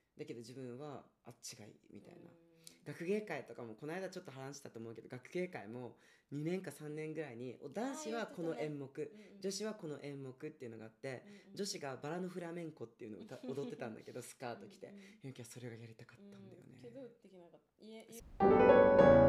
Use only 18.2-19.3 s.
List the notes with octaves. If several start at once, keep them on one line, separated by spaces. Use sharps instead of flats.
A1 G2 F#3 B3 G4
A4
B4
C#5
E2 C#3 G3 B3 C#5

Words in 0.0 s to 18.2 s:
だけど自分はあっちがいいみたいな。うん学芸会とかもこの間ちょっと話したと思うけど学芸会も 2年か3年ぐらいにお男子はこの演目、うんうん。女子はこの演目っていうのがあって、うんうん。女子がバラのフラメンコっていうのを歌踊ってたんだけど スカート着て。はそれがやりたかったんだよね、できなかった。言えそう。